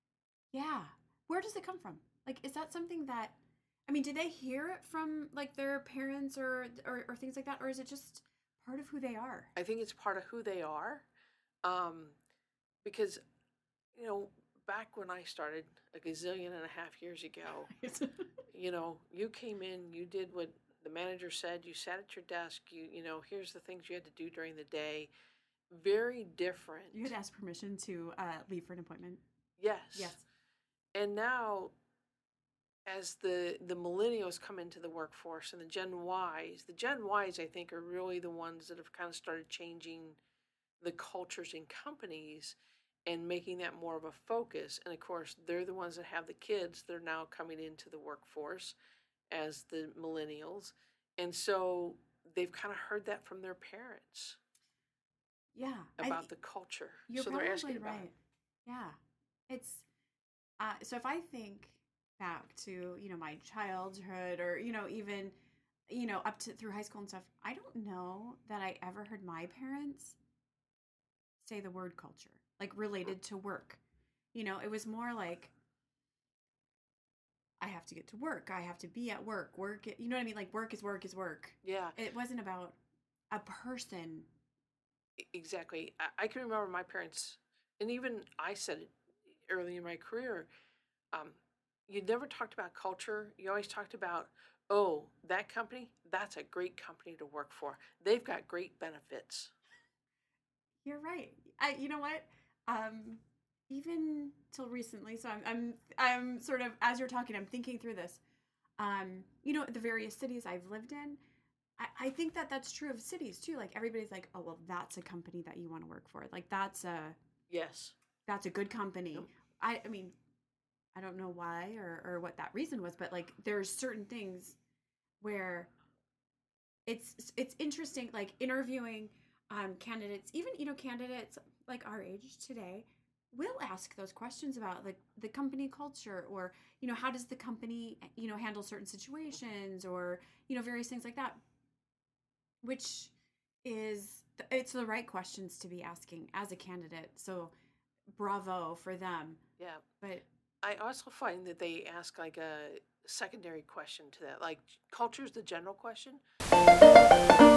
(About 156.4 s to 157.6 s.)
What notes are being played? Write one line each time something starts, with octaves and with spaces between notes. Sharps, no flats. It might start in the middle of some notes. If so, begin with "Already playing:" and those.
F3 A5
F5
A#3 D4 D#5
F5
F3 G5
A5
A#3 D4